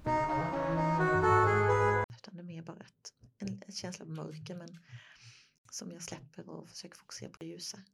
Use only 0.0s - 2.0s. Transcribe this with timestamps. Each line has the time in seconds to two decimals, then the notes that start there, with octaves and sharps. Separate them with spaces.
0.06 B2 D#4
0.17 C#3
0.29 C#3 D#4
0.41 E3
0.52 E3 C#4
0.76 D#4
0.99 D#3 F#4
1.15 F#2
1.22 F#4 A4
1.30 G#2
1.46 G#4
1.68 G#4 B4